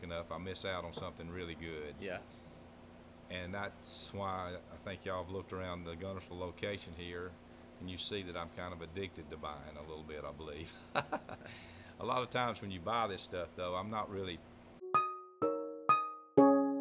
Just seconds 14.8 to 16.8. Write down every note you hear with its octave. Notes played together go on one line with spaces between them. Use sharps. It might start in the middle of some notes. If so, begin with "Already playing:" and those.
Already playing: F#4
D#6
D#4 A#4 C#5 E6
D#6
C#4 G#4 C#5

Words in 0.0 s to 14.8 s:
enough, I miss out on something really good. Yeah. And that's why I think y'all have looked around the Guntersville location here and you see that I'm kind of addicted to buying a little bit, I believe. a lot of times when you buy this stuff, though, I'm not really,